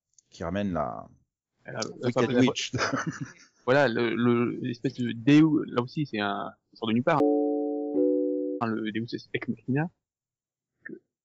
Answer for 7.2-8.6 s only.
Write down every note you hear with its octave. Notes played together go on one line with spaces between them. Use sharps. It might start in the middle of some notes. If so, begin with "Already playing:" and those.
Already playing: D4 F4 A4 C#5 F#5
D4 F#4 B4